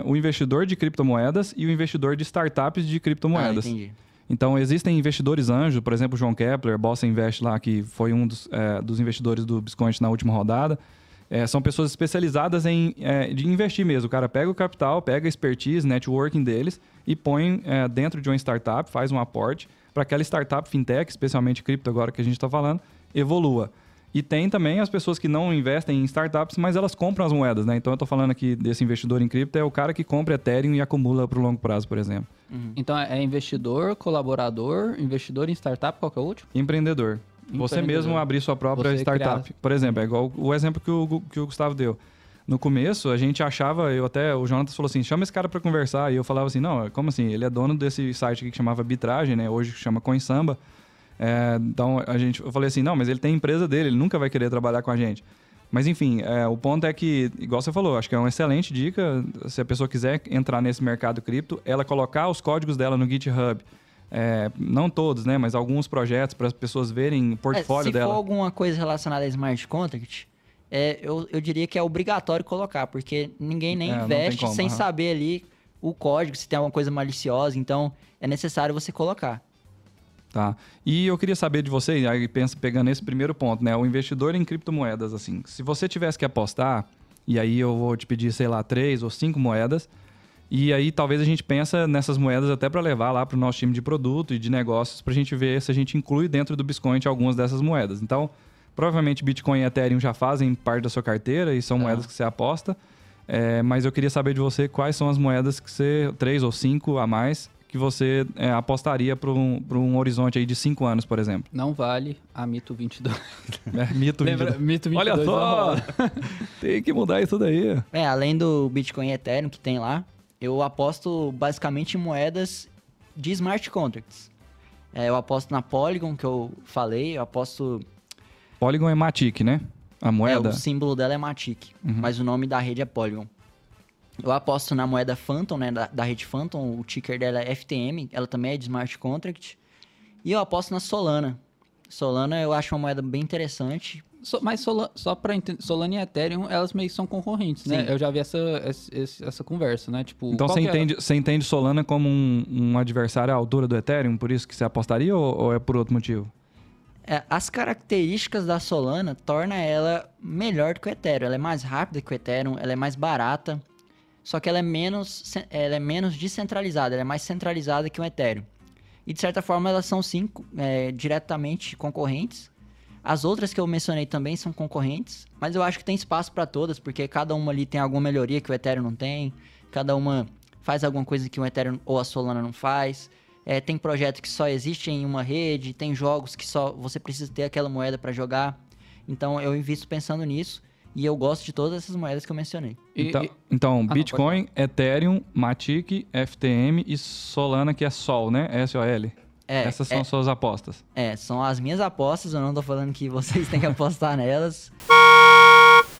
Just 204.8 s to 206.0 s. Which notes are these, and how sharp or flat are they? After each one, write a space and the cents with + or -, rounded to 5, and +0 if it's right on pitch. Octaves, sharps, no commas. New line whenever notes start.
A#4 +10 C#6 +0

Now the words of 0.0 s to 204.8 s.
O investidor de criptomoedas e o investidor de startups de criptomoedas. Ah, entendi. Então, existem investidores anjo, por exemplo, João Kepler, Bossa Invest lá, que foi um dos, é, dos investidores do Biscoint na última rodada. É, são pessoas especializadas em é, de investir mesmo. O cara pega o capital, pega a expertise, networking deles e põe é, dentro de uma startup, faz um aporte para aquela startup fintech, especialmente cripto agora que a gente está falando, evolua. E tem também as pessoas que não investem em startups, mas elas compram as moedas, né? Então eu estou falando aqui desse investidor em cripto, é o cara que compra Ethereum e acumula para o longo prazo, por exemplo. Uhum. Então é investidor, colaborador, investidor em startup, qual que é o último? Empreendedor. Você mesmo abrir sua própria Você startup. Criar... Por exemplo, é igual o exemplo que o, que o Gustavo deu. No começo, a gente achava, eu até, o Jonathan falou assim, chama esse cara para conversar. E eu falava assim, não, como assim? Ele é dono desse site aqui que chamava Bitragem, né? Hoje chama CoinSamba. É, então, a gente, eu falei assim, não, mas ele tem empresa dele, ele nunca vai querer trabalhar com a gente. Mas enfim, é, o ponto é que, igual você falou, acho que é uma excelente dica, se a pessoa quiser entrar nesse mercado cripto, ela colocar os códigos dela no GitHub. É, não todos, né? Mas alguns projetos para as pessoas verem o portfólio é, se dela. Se for alguma coisa relacionada a smart contract, é, eu, eu diria que é obrigatório colocar, porque ninguém nem é, investe como, sem uhum. saber ali o código, se tem alguma coisa maliciosa. Então, é necessário você colocar. Tá. E eu queria saber de você, aí pensa, pegando esse primeiro ponto, né? O investidor em criptomoedas, assim. Se você tivesse que apostar, e aí eu vou te pedir, sei lá, três ou cinco moedas, e aí talvez a gente pensa nessas moedas até para levar lá para o nosso time de produto e de negócios para a gente ver se a gente inclui dentro do Biscoint algumas dessas moedas. Então, provavelmente Bitcoin e Ethereum já fazem parte da sua carteira e são é. moedas que você aposta. É, mas eu queria saber de você quais são as moedas que você, três ou cinco a mais, que você é, apostaria para um, um horizonte aí de 5 anos, por exemplo? Não vale a Mito 22. É, Mito 22. Lembra, Mito 22 Olha só! tem que mudar isso daí. É, além do Bitcoin e Ethereum que tem lá, eu aposto basicamente em moedas de smart contracts. É, eu aposto na Polygon, que eu falei, eu aposto... Polygon é Matic, né? A moeda? É, o símbolo dela é Matic, uhum. mas o nome da rede é Polygon. Eu aposto na moeda Phantom, né, da, da rede Phantom, o ticker dela é FTM, ela também é de smart contract. E eu aposto na Solana. Solana eu acho uma moeda bem interessante. So, mas Solana, só para entender, Solana e Ethereum, elas meio que são concorrentes, né? Sim. Eu já vi essa, essa, essa conversa, né? Tipo, então você é entende, você entende Solana como um, um, adversário à altura do Ethereum, por isso que você apostaria ou, ou é por outro motivo? É, as características da Solana torna ela melhor do que o Ethereum. Ela é mais rápida que o Ethereum, ela é mais barata só que ela é menos, ela é menos descentralizada, ela é mais centralizada que o Ethereum. E de certa forma elas são sim é, diretamente concorrentes. As outras que eu mencionei também são concorrentes, mas eu acho que tem espaço para todas, porque cada uma ali tem alguma melhoria que o Ethereum não tem, cada uma faz alguma coisa que o Ethereum ou a Solana não faz. É, tem projetos que só existem em uma rede, tem jogos que só você precisa ter aquela moeda para jogar. Então eu invisto pensando nisso. E eu gosto de todas essas moedas que eu mencionei. E, então, e... então ah, Bitcoin, Ethereum, Matic, FTM e Solana, que é Sol, né? S-O-L. É, Essas são é, suas apostas. É, são as minhas apostas. Eu não tô falando que vocês têm que apostar nelas.